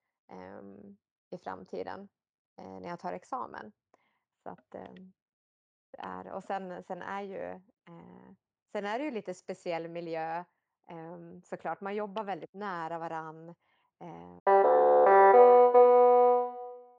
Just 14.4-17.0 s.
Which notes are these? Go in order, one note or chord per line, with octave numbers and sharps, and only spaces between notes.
G3
D2
G3
B3
B3